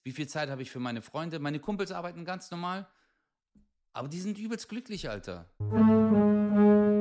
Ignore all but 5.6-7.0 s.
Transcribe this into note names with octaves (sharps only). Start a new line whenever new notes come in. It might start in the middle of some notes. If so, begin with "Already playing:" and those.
Already playing: G#2
A3
G#3
G#3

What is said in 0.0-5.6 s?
Wie viel Zeit habe ich für meine Freunde? Meine Kumpels arbeiten ganz normal, aber die sind übelst glücklich, Alter.